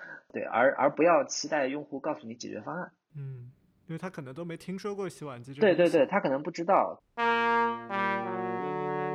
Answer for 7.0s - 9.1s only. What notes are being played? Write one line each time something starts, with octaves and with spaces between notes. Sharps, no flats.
A#2 A#3
A#2 G3
F#3
D3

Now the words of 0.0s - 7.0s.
对，而而不要期待用户告诉你解决方案。嗯，因为他可能都没听说过洗碗机。对对对，他可能不知道。